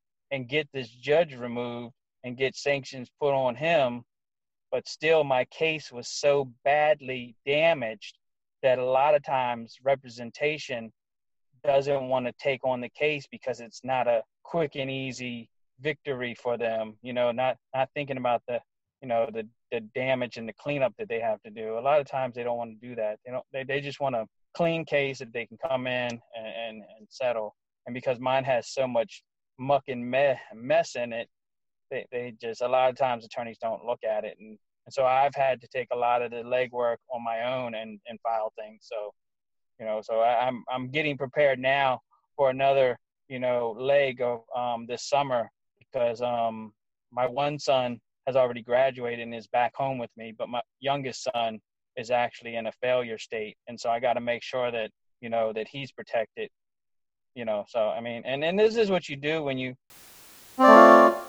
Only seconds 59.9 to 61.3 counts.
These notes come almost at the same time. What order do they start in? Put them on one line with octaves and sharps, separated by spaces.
C4 D5 A3 C#5 F4